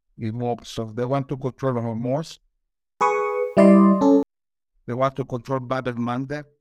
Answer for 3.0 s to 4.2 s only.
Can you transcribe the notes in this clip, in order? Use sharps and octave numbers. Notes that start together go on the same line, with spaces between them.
G#4 B4 C#6 D#6
G3 E4 D5 D#5 C6
C#4 A4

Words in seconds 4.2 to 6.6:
They want to control Bab el Mandeb,